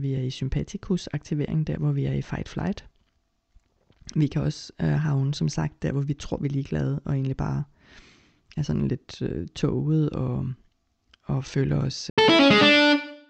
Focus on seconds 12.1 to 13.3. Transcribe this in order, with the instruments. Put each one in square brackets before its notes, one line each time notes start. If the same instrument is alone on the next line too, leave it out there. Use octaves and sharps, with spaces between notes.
[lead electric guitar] A4
E4
C#4
G#3
D4